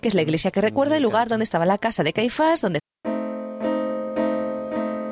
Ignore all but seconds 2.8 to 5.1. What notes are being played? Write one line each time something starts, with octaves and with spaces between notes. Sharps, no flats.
A3 C4 D#4
A3 C4 D#4
A3 C4 D#4
A3 C4 D#4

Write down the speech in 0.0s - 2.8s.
que es la iglesia que recuerda el lugar donde estaba la casa de Caifás, donde